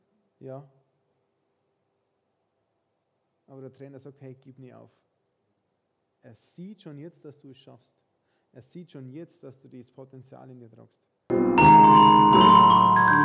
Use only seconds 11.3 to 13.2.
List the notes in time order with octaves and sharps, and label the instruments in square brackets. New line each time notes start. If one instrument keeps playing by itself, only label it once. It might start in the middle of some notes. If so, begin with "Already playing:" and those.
Already playing: [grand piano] B1 B2 G3 C4 F4
[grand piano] C#2 C3 D#3 [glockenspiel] A#5
[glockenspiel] C6
B5
[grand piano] A2 F#3 A3 [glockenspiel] B5
[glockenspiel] C6
B5
C#6
G#6
[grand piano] D3 [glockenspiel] G6